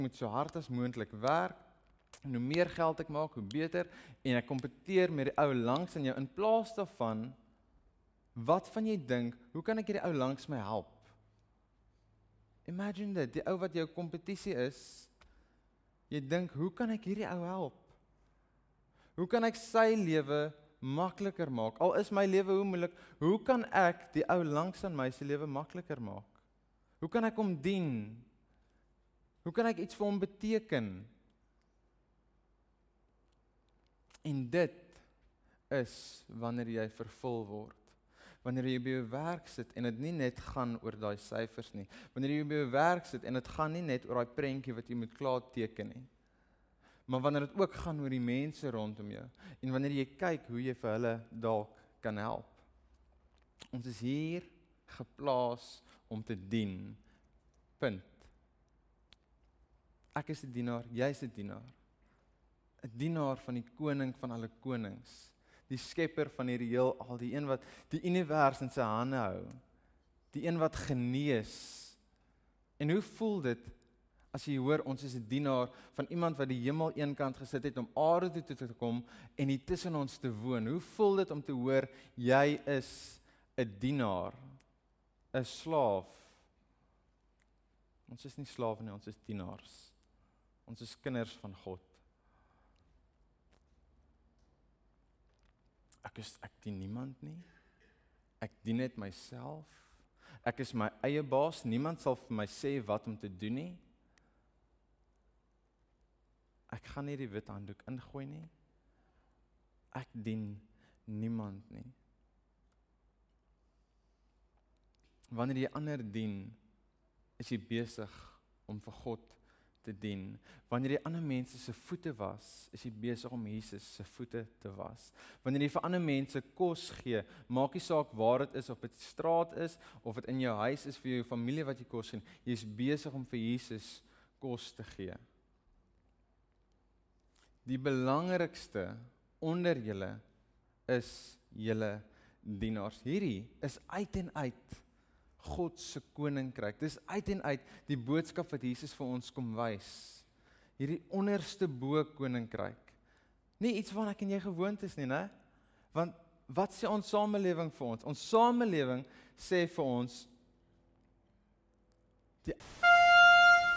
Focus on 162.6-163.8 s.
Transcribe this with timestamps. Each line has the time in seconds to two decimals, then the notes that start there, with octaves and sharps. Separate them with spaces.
162.84 F5